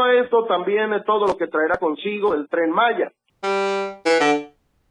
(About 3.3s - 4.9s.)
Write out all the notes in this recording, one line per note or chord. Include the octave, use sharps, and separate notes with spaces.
G3
E3
D3